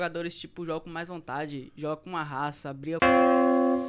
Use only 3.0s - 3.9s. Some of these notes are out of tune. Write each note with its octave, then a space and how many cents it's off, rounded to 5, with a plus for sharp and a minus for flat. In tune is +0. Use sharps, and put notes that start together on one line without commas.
C4 +0 F4 +0 C#5 +25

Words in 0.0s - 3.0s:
jogadores, tipo, jogam com mais vontade, jogam com uma raça, brigam